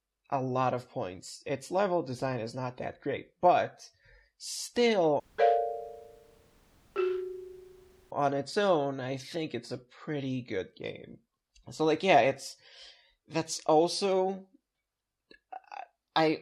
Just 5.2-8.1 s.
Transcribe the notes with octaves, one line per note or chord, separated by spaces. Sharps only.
A4 A#4 C#5 D5 F5
F#4 G4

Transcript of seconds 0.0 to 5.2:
a lot of points. Its level design is not that great, but still